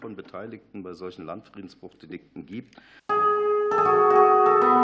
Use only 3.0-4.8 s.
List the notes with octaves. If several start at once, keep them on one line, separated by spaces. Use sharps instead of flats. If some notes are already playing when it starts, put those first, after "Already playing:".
G#4
A4
G#4
F#4
F#4
G#4
A4
B3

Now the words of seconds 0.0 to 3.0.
von Beteiligten bei solchen Landfriedensbruchdelikten gibt.